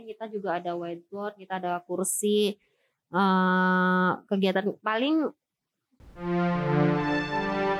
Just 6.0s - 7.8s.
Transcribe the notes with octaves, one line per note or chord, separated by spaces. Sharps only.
F3
D3
A5
G3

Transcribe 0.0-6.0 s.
Kita juga ada whiteboard kita ada kursi uh, kegiatan. Paling